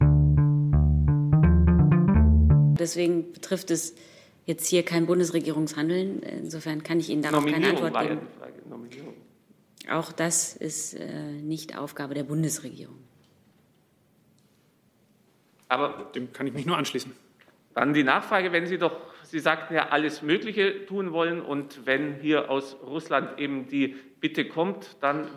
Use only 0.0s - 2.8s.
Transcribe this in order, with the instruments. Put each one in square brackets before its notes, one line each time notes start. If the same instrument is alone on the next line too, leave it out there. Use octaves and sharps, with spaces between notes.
[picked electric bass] D2 D3
D3
D2
D3
D#3
D#2 F3
F3
D3
F3
G3
D#2 A3
D3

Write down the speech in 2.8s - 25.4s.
Deswegen betrifft es jetzt hier kein Bundesregierungshandeln. Insofern kann ich Ihnen darauf keine Antwort geben. Ja Auch das ist äh, nicht Aufgabe der Bundesregierung. Aber dem kann ich mich nur anschließen. Dann die Nachfrage, wenn Sie doch, Sie sagten ja, alles Mögliche tun wollen und wenn hier aus Russland eben die Bitte kommt, dann